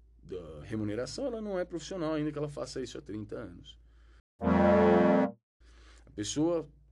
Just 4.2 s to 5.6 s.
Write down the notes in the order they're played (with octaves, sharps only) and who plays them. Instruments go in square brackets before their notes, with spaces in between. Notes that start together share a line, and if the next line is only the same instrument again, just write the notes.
[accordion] F2 [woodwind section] A#2 G3 A3